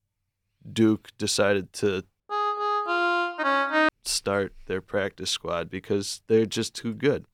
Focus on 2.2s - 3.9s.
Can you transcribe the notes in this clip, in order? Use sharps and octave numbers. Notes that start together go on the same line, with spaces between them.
G#4
G#4
F4
D#4
C#4
D#4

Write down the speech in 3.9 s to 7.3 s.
start their practice squad because they're just too good.